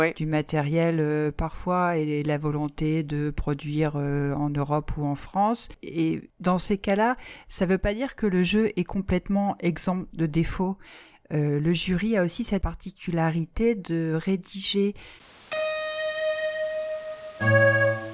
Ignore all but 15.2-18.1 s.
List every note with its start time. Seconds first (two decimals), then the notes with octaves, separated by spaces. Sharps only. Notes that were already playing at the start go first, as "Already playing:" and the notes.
15.53 D#5
17.41 A2 C#5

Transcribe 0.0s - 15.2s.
du matériel euh, parfois et la volonté de produire euh, en Europe ou en France. Et dans ces cas-là, ça ne veut pas dire que le jeu est complètement exempt de défauts. le jury a aussi cette particularité de rédiger